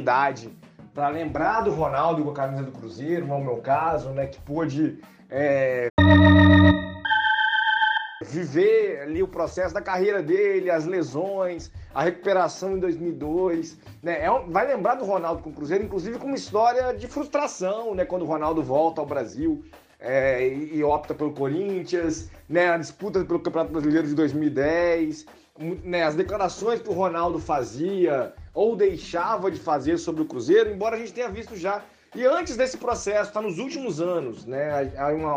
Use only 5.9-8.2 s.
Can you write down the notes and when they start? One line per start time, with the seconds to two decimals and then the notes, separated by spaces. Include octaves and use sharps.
5.98 F#2 D4 D#5 A#5 A#6
7.05 A5 G6